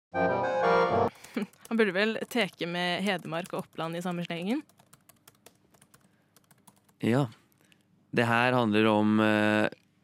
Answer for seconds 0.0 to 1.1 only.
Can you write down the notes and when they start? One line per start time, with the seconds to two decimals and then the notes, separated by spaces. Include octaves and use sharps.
0.14 F#2 F3 G5
0.28 B2 G3
0.43 C5 F#5 G#5
0.63 F3 G3 A#4 D5 F5 C#6
0.90 G2 B2 D3 E3 F#3 A#3